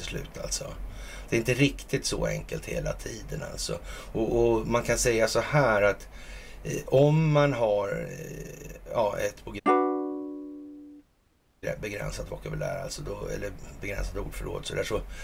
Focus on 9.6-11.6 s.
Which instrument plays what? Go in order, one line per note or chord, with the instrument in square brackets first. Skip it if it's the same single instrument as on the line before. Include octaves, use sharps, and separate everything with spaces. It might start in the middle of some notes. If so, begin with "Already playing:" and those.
[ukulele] D4 F#4 B4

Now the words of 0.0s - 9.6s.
slut alltså. Det är inte riktigt så enkelt hela tiden alltså. Och, och man kan säga så här att Eh, om man har eh, ja, ett